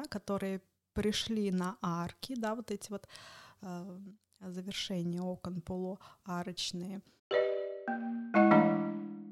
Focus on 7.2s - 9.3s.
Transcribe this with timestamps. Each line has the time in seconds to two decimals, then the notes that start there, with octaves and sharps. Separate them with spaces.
7.31 G4 B4 D5 D#5
7.88 A#3
8.34 G#3 E4 D#5 F#5
8.51 E3 A3 D4 D#5 A#5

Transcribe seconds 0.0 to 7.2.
которые пришли на арки, да, вот эти вот э, завершения окон полуарочные,